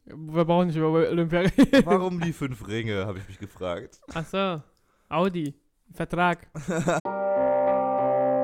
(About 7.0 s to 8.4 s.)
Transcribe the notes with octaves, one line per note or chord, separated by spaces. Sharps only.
G3 A#4
C3
G3
C3